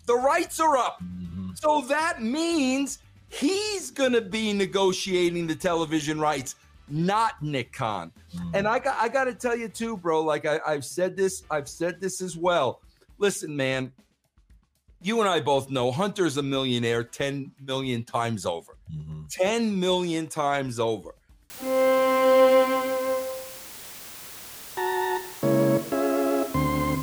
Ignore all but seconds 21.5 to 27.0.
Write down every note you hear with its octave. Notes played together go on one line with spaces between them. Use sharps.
C4 C5
F#4 A5 A#5
C#3 G#3 A#3 E4 C#5
C#4 F4 G#4 E5
D2 C4 C6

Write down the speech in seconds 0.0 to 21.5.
the rights are up. Mm-hmm. So that means he's going to be negotiating the television rights not Nick Khan. Mm. And I got I got to tell you too, bro. Like I, I've said this, I've said this as well. Listen, man, you and I both know Hunter's a millionaire 10 million times over. Mm-hmm. 10 million times over.